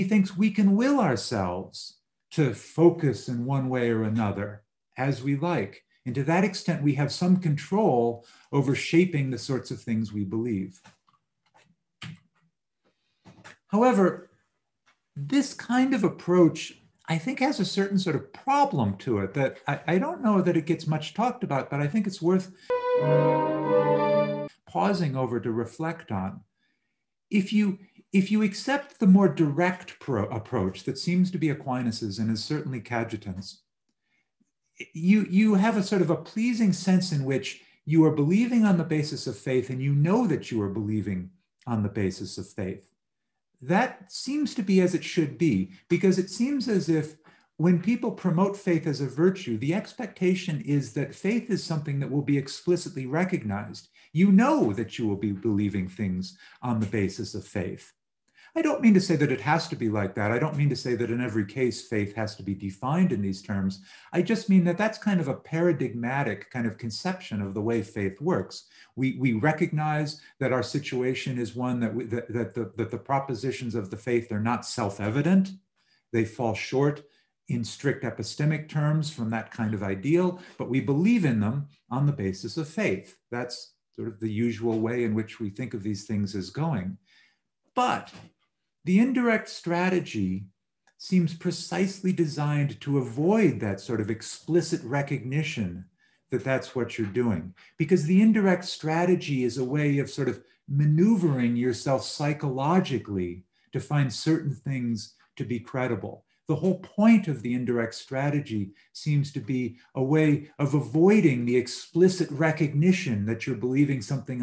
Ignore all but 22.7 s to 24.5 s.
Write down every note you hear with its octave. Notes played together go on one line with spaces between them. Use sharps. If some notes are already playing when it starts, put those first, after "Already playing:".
Already playing: B4
D3 G3 C4 D#4
D3 G#3 D4 B4
D5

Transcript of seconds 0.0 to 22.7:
thinks we can will ourselves to focus in one way or another as we like. And to that extent, we have some control over shaping the sorts of things we believe. However, this kind of approach, I think, has a certain sort of problem to it that I, I, don't know that it gets much talked about, but I think it's worth